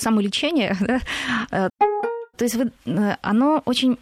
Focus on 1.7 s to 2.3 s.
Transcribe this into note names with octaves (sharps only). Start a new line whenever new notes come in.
G#4 G#5
A#4 A#5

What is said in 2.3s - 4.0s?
то есть вы, э, оно очень